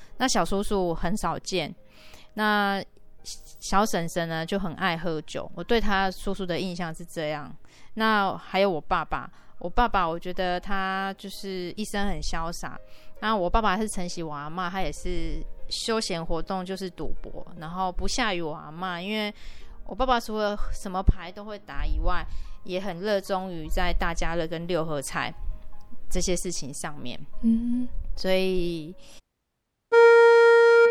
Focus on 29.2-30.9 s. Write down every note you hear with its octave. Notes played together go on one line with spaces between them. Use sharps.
A#4